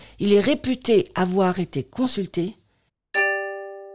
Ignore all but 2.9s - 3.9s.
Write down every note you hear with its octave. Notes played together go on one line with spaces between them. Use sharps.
G4 D5 G5 A6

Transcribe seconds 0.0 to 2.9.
il est réputé avoir été consulté